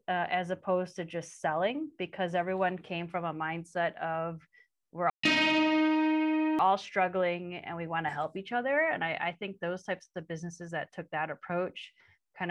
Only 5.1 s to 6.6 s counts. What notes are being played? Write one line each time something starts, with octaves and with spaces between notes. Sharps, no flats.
D#4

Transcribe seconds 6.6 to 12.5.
all struggling and we want to help each other and I, I think those types of businesses that took that approach kind